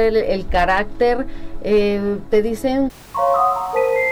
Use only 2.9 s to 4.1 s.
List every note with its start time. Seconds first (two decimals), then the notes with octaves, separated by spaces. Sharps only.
3.14 C#5 F5 A#5 C6 C#6
3.34 F#5 D#6 E6
3.56 A#5
3.73 A#4 C5 A5 B6 D#7
3.96 C7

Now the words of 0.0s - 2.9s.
el, el carácter, eh, te dicen